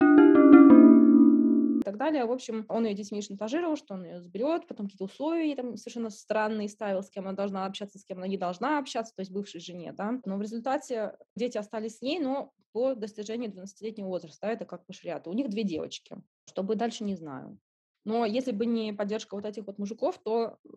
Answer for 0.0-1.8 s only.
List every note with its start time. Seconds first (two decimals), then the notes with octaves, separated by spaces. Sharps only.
0.01 D4 F4
0.18 E4 G4
0.35 C#4 E4
0.53 C#4 E4
0.70 A#3 D4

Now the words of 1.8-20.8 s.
так далее. В общем, он ее детьми шантажировал, что он ее заберет, потом какие-то условия там совершенно странные ставил, с кем она должна общаться, с кем она не должна общаться, то есть бывшей жене, да. Но в результате дети остались с ней, но по достижении 12-летнего возраста, это как по шариату. У них две девочки. Что будет дальше, не знаю. Но если бы не поддержка вот этих вот мужиков, то